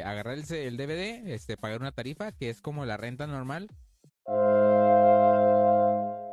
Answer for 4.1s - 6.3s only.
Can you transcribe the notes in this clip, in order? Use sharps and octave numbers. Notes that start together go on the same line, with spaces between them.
G#2 C5 E5 F5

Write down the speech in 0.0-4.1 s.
agarrar el, DVD, este, pagar una tarifa que es como la renta normal.